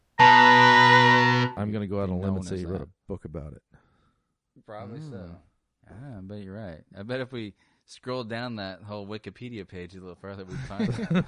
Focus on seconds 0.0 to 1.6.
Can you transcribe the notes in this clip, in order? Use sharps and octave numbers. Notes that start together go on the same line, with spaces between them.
B2 B4 A5 A#5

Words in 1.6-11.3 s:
I'm going to go out on a limb and say you wrote a book about it. Probably Hmm. so. Yeah, I bet you're right. I bet if we scroll down that whole Wikipedia page a little further, we'd find it.